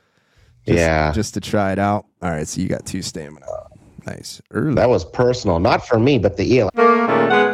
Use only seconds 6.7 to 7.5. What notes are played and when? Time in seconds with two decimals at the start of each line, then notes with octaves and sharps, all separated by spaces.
6.77 A3 A#3
7.08 A#2 D#3 G#3 A3 C#4
7.30 G#3 B3 G#4 F#5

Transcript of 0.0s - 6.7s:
Just, yeah. Just to try it out. All right, so you got two stamina. Nice. Early. That was personal, not for me, but the eel.